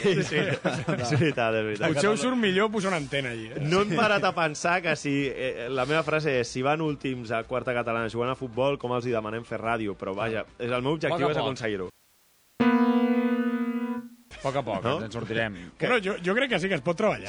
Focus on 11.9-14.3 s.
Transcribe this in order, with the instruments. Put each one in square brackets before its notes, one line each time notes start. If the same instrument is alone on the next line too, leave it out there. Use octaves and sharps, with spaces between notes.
[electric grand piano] A#3 B3 B4